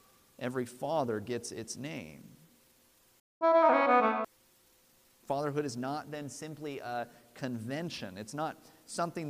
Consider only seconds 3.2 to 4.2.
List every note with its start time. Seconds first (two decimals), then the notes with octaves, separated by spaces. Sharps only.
3.43 E4
3.53 E4
3.63 D#4
3.69 B3
3.73 C#4
3.88 B3
4.01 A3